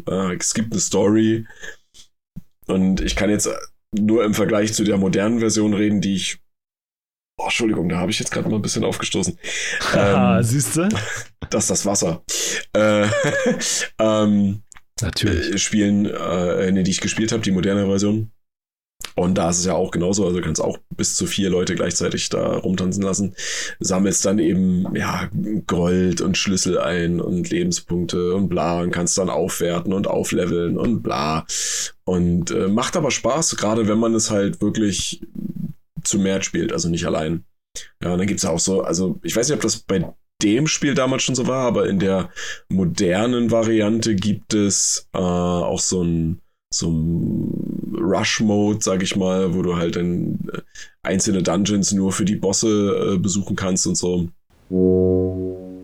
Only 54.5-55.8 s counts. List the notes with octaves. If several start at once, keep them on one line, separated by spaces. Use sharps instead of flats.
F#2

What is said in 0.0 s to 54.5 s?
Äh, es gibt eine Story. Und ich kann jetzt nur im Vergleich zu der modernen Version reden, die ich Oh, Entschuldigung, da habe ich jetzt gerade mal ein bisschen aufgestoßen. ähm, siehst du? Das ist das Wasser. Äh, ähm, Natürlich. Äh, spielen, äh, nee, die ich gespielt habe, die moderne Version. Und da ist es ja auch genauso, also du kannst auch bis zu vier Leute gleichzeitig da rumtanzen lassen, sammelst dann eben, ja, Gold und Schlüssel ein und Lebenspunkte und bla und kannst dann aufwerten und aufleveln und bla. Und äh, macht aber Spaß, gerade wenn man es halt wirklich zu mehr spielt, also nicht allein. Ja, und dann gibt's auch so, also ich weiß nicht, ob das bei dem Spiel damals schon so war, aber in der modernen Variante gibt es äh, auch so ein so ein Rush-Mode, sag ich mal, wo du halt dann äh, einzelne Dungeons nur für die Bosse äh, besuchen kannst und so.